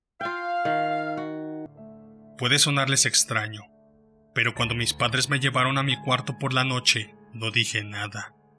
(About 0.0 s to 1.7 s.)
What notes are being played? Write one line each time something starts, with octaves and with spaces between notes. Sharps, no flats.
F4 F5 G5
D#3
F#4